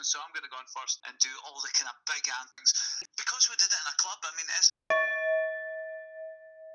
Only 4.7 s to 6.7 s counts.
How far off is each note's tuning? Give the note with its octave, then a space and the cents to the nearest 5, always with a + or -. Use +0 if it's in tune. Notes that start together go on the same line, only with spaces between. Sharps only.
D#5 +45